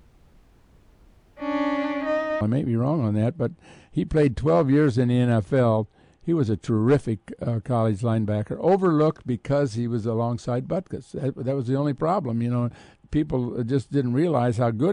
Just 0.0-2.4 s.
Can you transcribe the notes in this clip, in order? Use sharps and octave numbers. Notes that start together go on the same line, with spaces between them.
C#4 D4
D#4